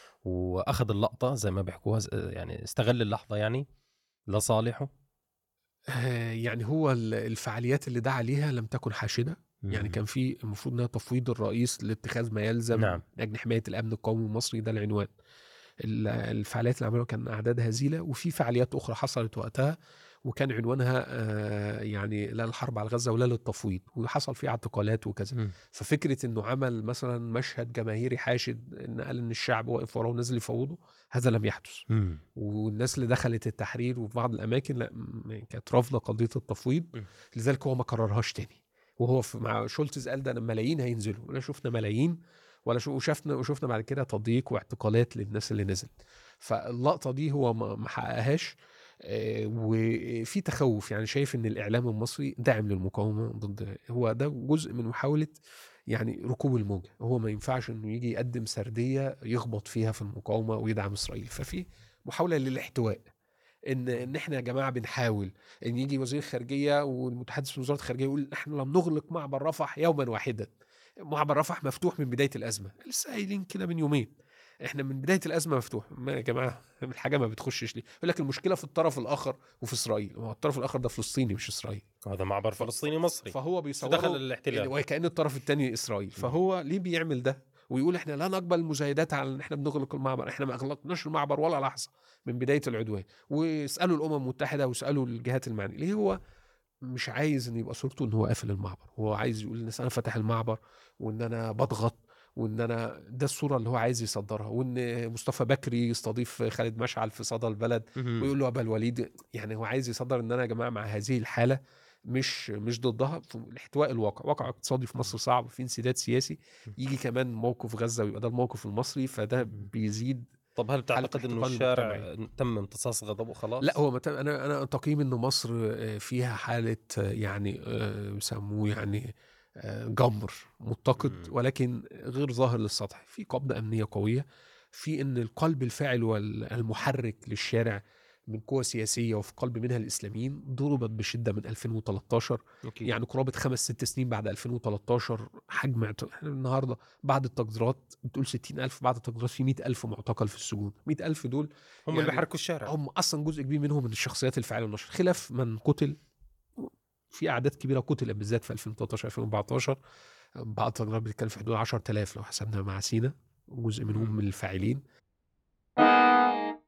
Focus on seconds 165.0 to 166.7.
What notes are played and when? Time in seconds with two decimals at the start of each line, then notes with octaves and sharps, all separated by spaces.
165.78 G#3 A#3 B3 D#4